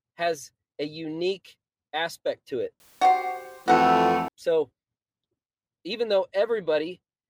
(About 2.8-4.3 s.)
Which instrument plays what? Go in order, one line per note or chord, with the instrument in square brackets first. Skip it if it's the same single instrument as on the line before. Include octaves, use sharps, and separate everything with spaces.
[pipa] F#4 G4 C5
[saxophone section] F2 E3 A3 [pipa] F#4 F#5